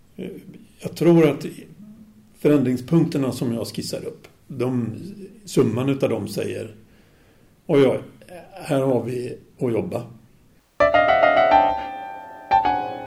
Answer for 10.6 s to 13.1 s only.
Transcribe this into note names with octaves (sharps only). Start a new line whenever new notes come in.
D5 E5
D#5 F5
E5 F#5
D#5 F5
E5 F#5
G5 A5
G5 A5
F#5 G#5